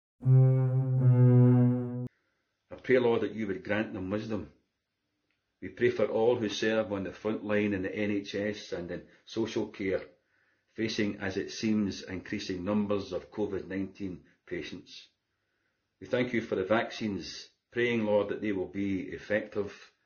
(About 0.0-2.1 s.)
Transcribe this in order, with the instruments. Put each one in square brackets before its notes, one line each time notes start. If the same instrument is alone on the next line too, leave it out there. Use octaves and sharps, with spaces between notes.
[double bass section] C3
B2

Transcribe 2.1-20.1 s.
I pray, Lord, that you would grant them wisdom. We pray for all who serve on the front line in the NHS and in social care, facing, as it seems, increasing numbers of COVID-19 patients. We thank you for the vaccines, praying, Lord, that they will be effective